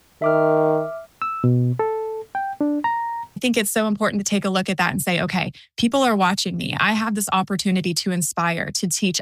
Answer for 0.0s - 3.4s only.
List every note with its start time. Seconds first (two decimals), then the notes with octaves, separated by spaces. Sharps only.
0.22 D#3 E5 D6 F6
1.22 E6
1.44 B2
1.79 A4
2.35 G5
2.61 D4
2.84 A#5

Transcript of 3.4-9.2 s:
think it's so important to take a look at that and say, okay, people are watching me. I have this opportunity to inspire, to teach